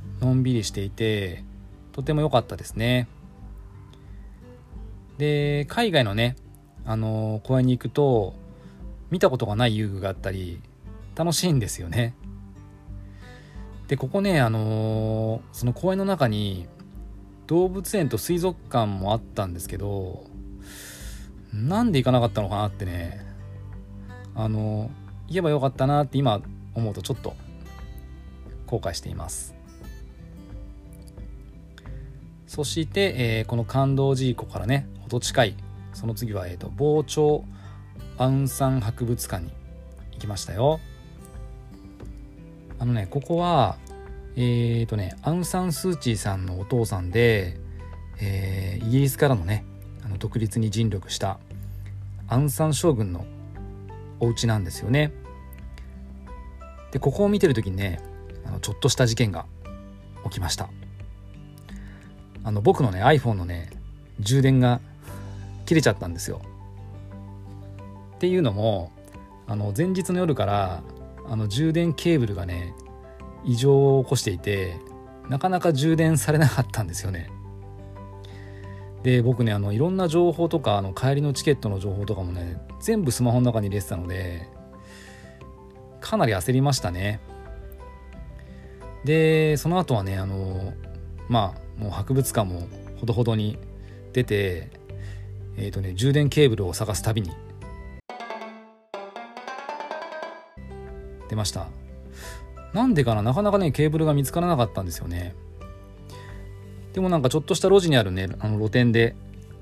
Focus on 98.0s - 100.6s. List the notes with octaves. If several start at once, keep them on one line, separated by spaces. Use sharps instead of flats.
B3
A#3
A3
A3
G3
A#3
B3
C4
C#4
D4
D4
D#4
E4
D#4
E4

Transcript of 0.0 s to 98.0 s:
のんびりしていてとても良かったですね。で海外のねあの公園に行くと見たことがない遊具があったり楽しいんですよね。でここねあのその公園の中に動物園と水族館もあったんですけどなんで行かなかったのかなってねあの行けばよかったなって今思うとちょっと後悔しています。そして、えー、この感動寺湖からねほど近いその次は、えーと、傍聴アウンサン博物館に行きましたよ。あのねここはえっ、ー、とねアウンサン・スー・チーさんのお父さんで、えー、イギリスからのねあの独立に尽力したアウンサン将軍のお家なんですよね。でここを見てる時にねあのちょっとした事件が起きました。あの僕のね iPhone のね 充電が切れちゃったんですよ。っていうのもあの前日の夜からあの充電ケーブルがね異常を起こしていてなかなか充電されなかったんですよね。で僕ねあのいろんな情報とかあの帰りのチケットの情報とかもね全部スマホの中に入れてたのでかなり焦りましたね。でその後はねあのまあもう博物館もほどほどに出てえっ、ー、とね充電ケーブルを探す旅に